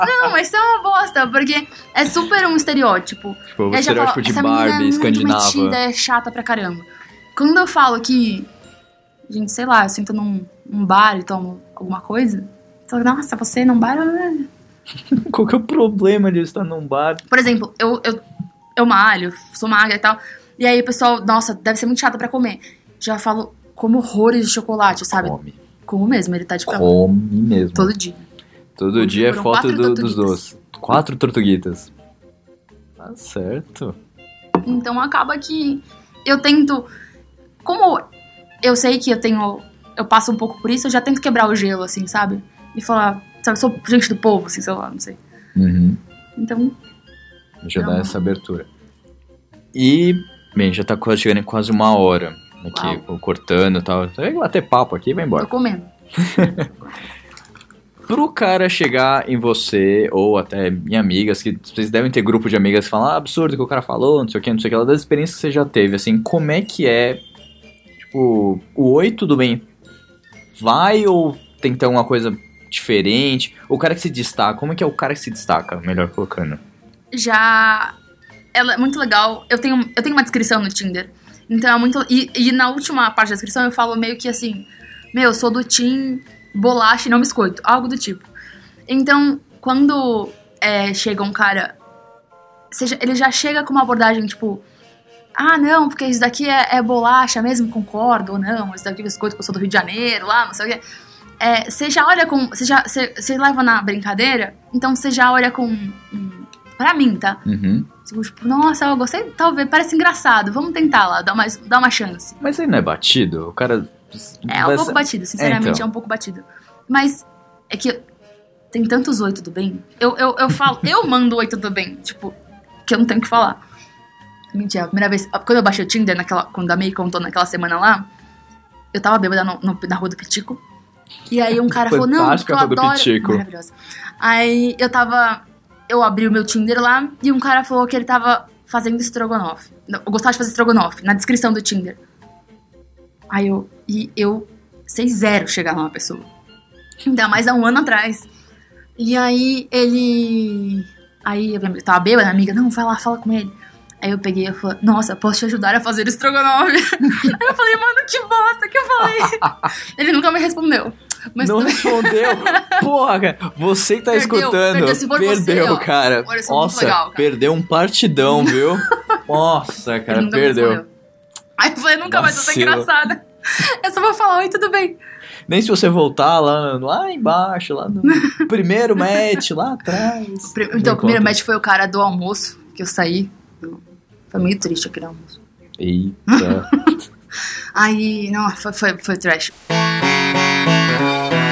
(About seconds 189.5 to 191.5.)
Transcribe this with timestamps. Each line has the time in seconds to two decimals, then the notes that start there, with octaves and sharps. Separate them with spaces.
189.70 E3 A3
190.02 C#3 F#3
190.34 C#3 F#3
190.66 E3 A3
190.88 B2
190.98 C#3
191.31 B2 E3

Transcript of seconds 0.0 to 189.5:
não, mas isso é uma bosta, porque é super um estereótipo. Tipo, já estereótipo de é Barbie muito escandinava. metida, é chata pra caramba. Quando eu falo que, gente, sei lá, eu sinto num, num bar e tomo alguma coisa, então, nossa, você num bar. é- Qual que é o problema de eu estar num bar? Por exemplo, eu, eu eu malho, sou magra e tal. E aí o pessoal, nossa, deve ser muito chato pra comer. Já falo, como horrores de chocolate, sabe? Come. Como mesmo, ele tá de pé Come mesmo. todo dia. Todo dia é foto do- dos doces. Quatro tortuguitas. Tá certo. Então acaba que eu tento. Como eu sei que eu tenho. Eu passo um pouco por isso, eu já tento quebrar o gelo, assim, sabe? E falar, sabe, sou gente do povo, assim, sei lá, não sei. Uhum. Então, eu Não. dar essa abertura. E, bem, já tá quase chegando em quase uma hora. Aqui, Uau. cortando e tal. Vai bater papo aqui e vai embora. tô comendo. Pro cara chegar em você, ou até em amigas, que vocês devem ter grupo de amigas que falam, ah, absurdo que o cara falou, não sei o que, não sei o que, das experiências que você já teve, assim, como é que é, tipo, o oi, tudo bem, vai ou tem que ter alguma coisa diferente? O cara que se destaca, como é que é o cara que se destaca, melhor colocando? Já. Ela é muito legal. Eu tenho, eu tenho uma descrição no Tinder. Então é muito. E, e na última parte da descrição eu falo meio que assim: Meu, sou do Team bolacha e não biscoito. Algo do tipo. Então, quando é, chega um cara. Seja, ele já chega com uma abordagem tipo. Ah, não, porque isso daqui é, é bolacha mesmo, concordo, ou não, isso daqui é biscoito, porque eu sou do Rio de Janeiro, lá, não sei o quê. É, você já olha com. Você já você, leva na brincadeira, então você já olha com. um- pra mim, tá? Uhum. Tipo, nossa, eu gostei, talvez, parece engraçado, vamos tentar lá, dar, mais, dar uma chance. Mas aí não é batido? O cara... É um vai pouco batido, sinceramente, É, então. é um pouco batido. Mas é que tem tantos oi, tudo bem? Eu, eu, eu falo, eu mando oi, tudo bem, tipo, que eu não tenho o que falar. Mentira, a primeira vez, quando eu baixei o Tinder, naquela, quando a May contou naquela semana lá, eu tava bêbada no, no- na rua do Pitico. E aí um cara falou, não, porque eu do adoro... Pitico. Maravilhosa. Aí eu tava... Eu abri o meu Tinder lá e um cara falou que ele tava fazendo estrogonofe. Eu gostava de fazer estrogonofe, na descrição do Tinder. Aí eu... E eu sei zero chegar numa pessoa. Ainda mais há um ano atrás. E aí ele... Aí eu tava bêbada, a amiga, não, vai lá, fala com ele. Aí eu peguei e falei, nossa, posso te ajudar a fazer estrogonofe? aí eu falei, mano, que bosta que eu falei. ele nunca me respondeu. Mas não respondeu. Porra, cara. Você tá Perdeu, escutando. perdeu. Você, perdeu, ó. cara. Olha, eu muito Nossa, legal, cara. perdeu um partidão, viu? Nossa, cara, perdeu. respondeu. Aí eu falei, nunca mais vou ser Vacilo. engraçada. Eu só vou falar, oi, tudo bem. Nem se você voltar lá, lá embaixo, lá no primeiro match, lá atrás. Então, o primeiro match foi o cara do almoço, que eu saí. Foi meio triste aquele almoço. Eita. Aí, não, foi, foi, foi trash.